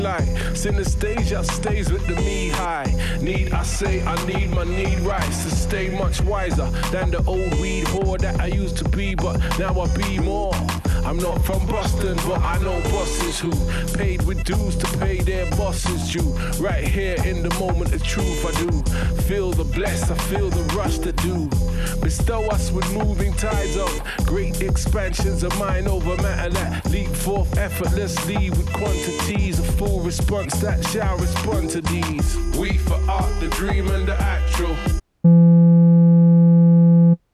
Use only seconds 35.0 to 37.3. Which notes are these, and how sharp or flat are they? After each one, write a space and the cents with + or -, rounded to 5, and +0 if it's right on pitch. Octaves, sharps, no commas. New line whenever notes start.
E3 +45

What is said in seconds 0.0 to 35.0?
Like, synesthesia stays with the me high. Need, I say, I need my need rights to stay much wiser than the old weed whore that I used to be, but now I be more. I'm not from Boston, but I know bosses who paid with dues to pay their bosses due. Right here in the moment of truth, I do feel the bless, I feel the rush to do. Bestow us with moving tides of great expansions of mind over matter that leap forth effortlessly with quantities of full response that shall respond to these. We for art, the dream and the actual